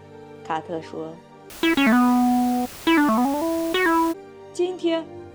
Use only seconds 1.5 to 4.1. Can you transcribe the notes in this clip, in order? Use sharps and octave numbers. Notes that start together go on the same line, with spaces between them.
E4
C#4
A3
B3
E4
D4
A3
B3
C#4
D4
E4
F#4
E4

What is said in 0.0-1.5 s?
卡特说